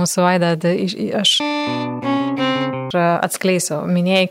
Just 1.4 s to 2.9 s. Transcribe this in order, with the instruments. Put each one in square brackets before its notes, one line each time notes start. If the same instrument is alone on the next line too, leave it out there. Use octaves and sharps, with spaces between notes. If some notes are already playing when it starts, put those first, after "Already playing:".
Already playing: [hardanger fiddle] D4
[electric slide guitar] B2
[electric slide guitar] B2 [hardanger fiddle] C#4
[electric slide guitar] C3
[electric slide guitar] C#3 [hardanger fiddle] C4
[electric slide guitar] C#3
C3